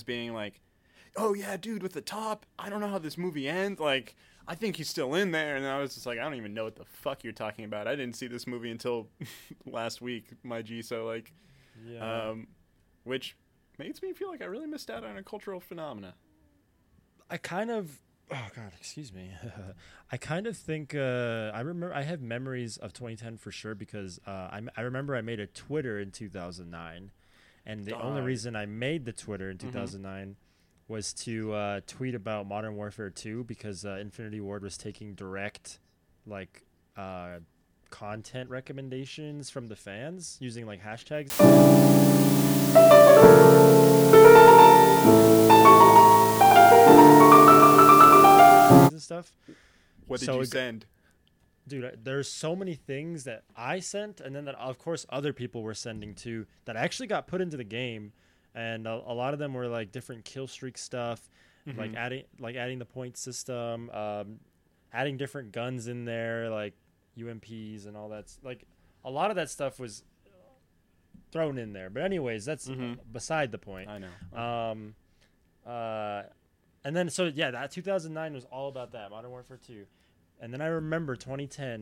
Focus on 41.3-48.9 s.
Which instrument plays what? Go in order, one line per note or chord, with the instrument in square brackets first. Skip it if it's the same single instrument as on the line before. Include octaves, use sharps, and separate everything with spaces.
[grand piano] C#3 E3 G3 D4 [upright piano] D5
[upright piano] E5
D5
C#5
A4
[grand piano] C#3 F3 A3 [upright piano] A#4
[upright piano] A4
A#4
A5
A#5
A5
[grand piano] A2 E3 A3
[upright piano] A5
C#6
A#5
A#5
G5
G5
F5
A#4
[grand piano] D3 A3 D4 F4 [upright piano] A5
[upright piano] A#5
A#5
C#6
D6
E6
D6
E6
D6
E6
D6
G5
F5
[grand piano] C#3 F3 C#4